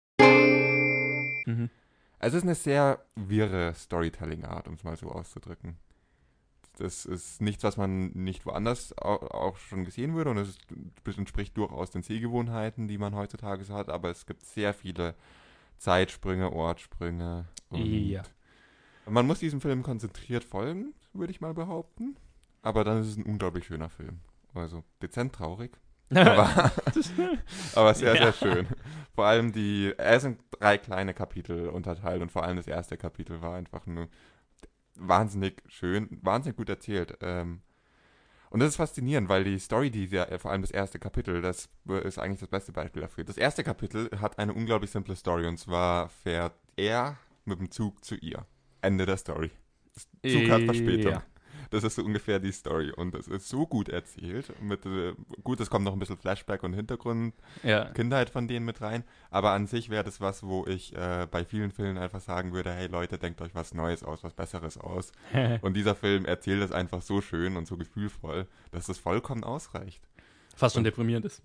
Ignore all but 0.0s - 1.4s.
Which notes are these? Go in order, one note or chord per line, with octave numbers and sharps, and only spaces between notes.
C3 D4 G#4 A4 C5 C7 D7